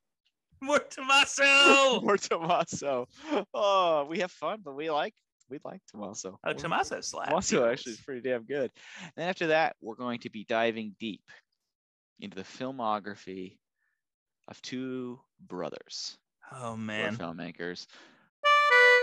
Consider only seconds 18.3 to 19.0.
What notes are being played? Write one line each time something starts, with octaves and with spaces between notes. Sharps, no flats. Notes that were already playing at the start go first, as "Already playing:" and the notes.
D5
B4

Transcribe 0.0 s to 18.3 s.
more Tommaso. More Tommaso. Oh, we have fun, but we like we like Tommaso. Oh, Tommaso slaps. Tommaso actually is pretty damn good. And then after that, we're going to be diving deep into the filmography of two brothers. Oh man. filmmakers.